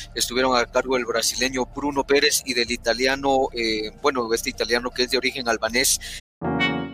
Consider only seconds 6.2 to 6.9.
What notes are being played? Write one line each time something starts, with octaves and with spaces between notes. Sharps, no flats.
E2 C#3 F#3 A#3 C#4
F#4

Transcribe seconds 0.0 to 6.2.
estuvieron a cargo del brasileño Bruno Pérez y del italiano bueno este italiano que es de origen albanés